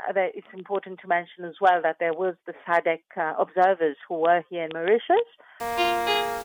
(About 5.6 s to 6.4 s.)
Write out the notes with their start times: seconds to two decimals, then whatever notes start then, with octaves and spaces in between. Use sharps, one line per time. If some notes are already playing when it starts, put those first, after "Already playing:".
Already playing: A#3
5.77 F4
6.07 G#4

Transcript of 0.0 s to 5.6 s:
it's important to mention as well that there was the SADC uh, observers who were here in Mauritius.